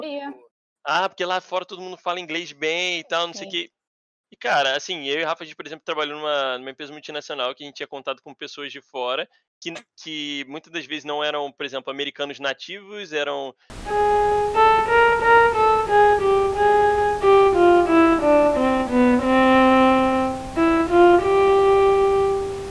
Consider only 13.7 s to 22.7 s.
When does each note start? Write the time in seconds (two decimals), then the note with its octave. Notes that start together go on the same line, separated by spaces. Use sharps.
13.88 G#4
14.55 A4
14.89 A#4
15.23 A#4
15.55 A4
15.89 G#4
16.22 G4
16.56 G#4
17.23 G4
17.56 F4
17.89 E4
18.22 D4
18.56 C4
18.90 B3
19.23 C4
20.57 E4
20.90 F4
21.24 G4